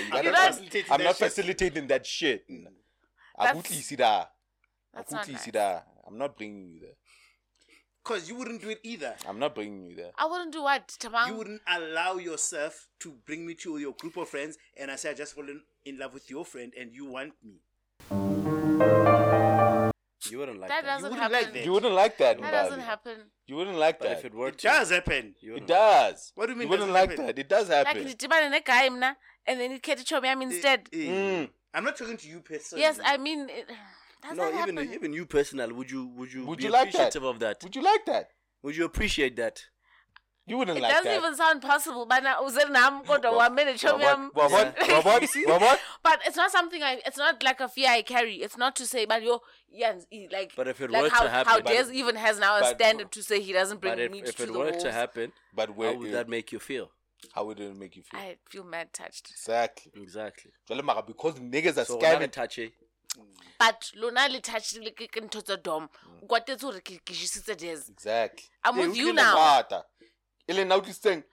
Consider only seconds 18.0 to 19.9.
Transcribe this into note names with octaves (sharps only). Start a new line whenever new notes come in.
G2
D#3
D#3
D#3
A2 C5 D#5
A2
D5 F5
A2
A2 D#5 G5
A2 G5
D5 F5
A2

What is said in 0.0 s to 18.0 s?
You I'm gotta not find- facilitating I'm that not shit. facilitating that shit. That's- Akutli sida. That's not Akutli nice. sida. I'm not bringing you there. because you wouldn't do it either. I'm not bringing you there. I wouldn't do what, Tamang? You wouldn't allow yourself to bring me to your group of friends, and I say I just fallen in love with your friend, and you want me.